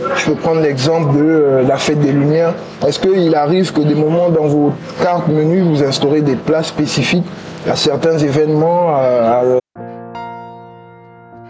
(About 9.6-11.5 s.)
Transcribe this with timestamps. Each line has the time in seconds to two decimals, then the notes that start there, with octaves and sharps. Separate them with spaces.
9.75 A#2 F3 A#3
10.15 F5 A#5
11.32 A#2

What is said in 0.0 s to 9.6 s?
Je peux prendre l'exemple de la fête des Lumières. Est-ce qu'il arrive que des moments dans vos cartes menus, vous instaurez des plats spécifiques à certains événements